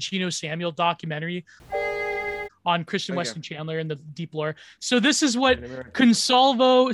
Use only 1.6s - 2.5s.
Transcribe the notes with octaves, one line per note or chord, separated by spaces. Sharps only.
G#4 A#4 D5 G5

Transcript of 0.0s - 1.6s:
Geno Samuel documentary